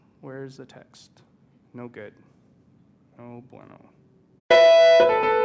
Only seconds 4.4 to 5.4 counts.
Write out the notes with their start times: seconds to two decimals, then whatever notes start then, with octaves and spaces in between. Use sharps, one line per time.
4.51 B4 E5
5.00 B4
5.09 A4
5.23 A4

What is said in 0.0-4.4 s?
where's the text? No good. No bueno.